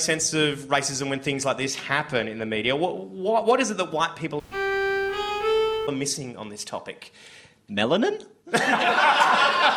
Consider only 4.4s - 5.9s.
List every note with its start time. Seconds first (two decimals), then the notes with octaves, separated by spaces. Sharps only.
4.52 G4
5.11 G#4
5.42 A4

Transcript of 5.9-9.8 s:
are missing on this topic? Melanin?